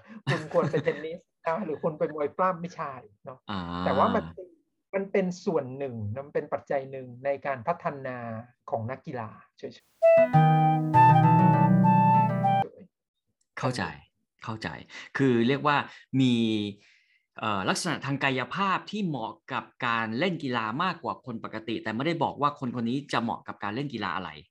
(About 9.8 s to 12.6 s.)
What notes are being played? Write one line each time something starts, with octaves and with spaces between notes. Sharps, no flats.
E5
B3
D#3 G5
B2 A5
D#3
G5
E3 A5
F#3
G3
A5
A3
G3
G5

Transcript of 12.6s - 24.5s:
ยๆเข้าใจเข้าใจคือเรียกว่ามีลักษณะทางกายภาพที่เหมาะกับการเล่นกีฬามากกว่าคนปกติ แต่ไม่ได้บอกว่าคนคนนี้จะเหมาะกับการเล่นกีฬาอะไร